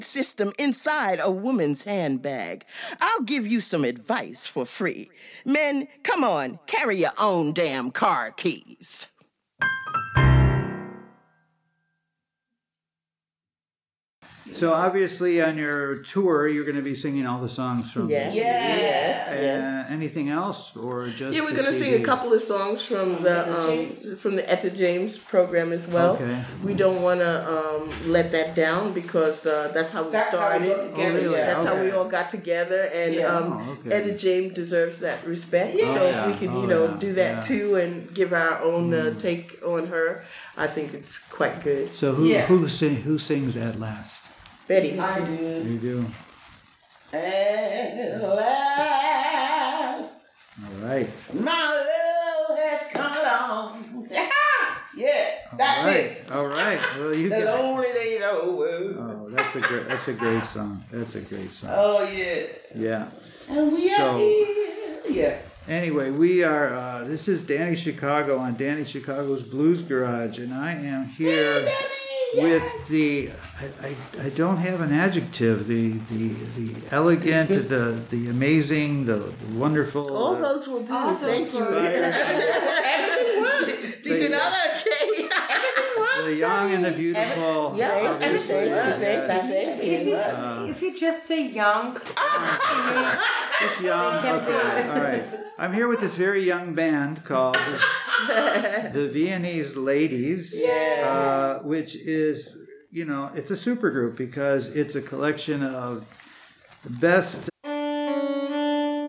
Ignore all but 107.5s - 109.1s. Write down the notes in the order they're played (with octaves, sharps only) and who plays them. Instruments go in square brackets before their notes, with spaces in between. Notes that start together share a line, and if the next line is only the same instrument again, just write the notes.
[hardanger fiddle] D4
C#4
D4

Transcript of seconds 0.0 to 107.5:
system inside a woman's handbag. I'll give you some advice for free. Men, come on, carry your own damn car keys. So obviously on your tour, you're going to be singing all the songs from. Yes. this. Yes. Uh, yes. anything else, or just? Yeah, we're the going to sing a couple of songs from the um, from the Etta James program as well. Okay. We don't want to um, let that down because uh, that's how we That's how we started. got together, really? yeah. That's how we all got together, and Yeah. um, Oh, okay. Etta James deserves that respect. Yeah. So Oh, if we can, you Oh, know, yeah. do that Yeah. Mm. too and give our own uh, take on her, I think it's quite good. So who Yeah. who sing, who sings at last? Betty, I do. You do. At last, All right. my love has come along. yeah, that's all right. it. All right. Well, you The got. lonely days are over. Oh, that's a great. That's a great song. That's a great song. Oh yeah, Yeah. and we So- are here. Yeah. Anyway, we are. Uh, this is Danny Chicago on Danny Chicago's Blues Garage, and I am here with the. I, I, I don't have an adjective. The the the elegant, the the amazing, the wonderful. all uh, those will do. All Thank those you. will- Dicen alla okay. The young and the beautiful. Yeah, thank you, obviously, thank you, thank yes. you, thank If you. you, if you just say young, Just young. Okay. All right. I'm here with this very young band called the Viennese Ladies, uh, which is, you know, it's a super group because it's a collection of the best